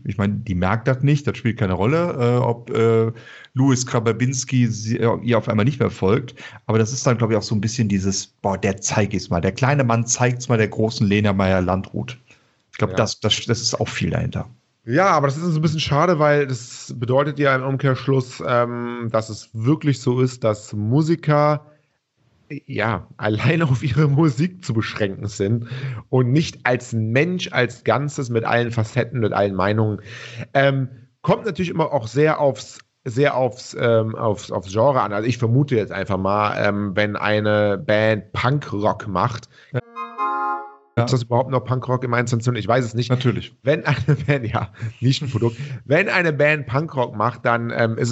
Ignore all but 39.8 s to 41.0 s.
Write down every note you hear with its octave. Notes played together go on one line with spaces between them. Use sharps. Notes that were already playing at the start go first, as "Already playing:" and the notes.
Already playing: A#3
C6 D#6
C#4 F4 G#4 C6 D#6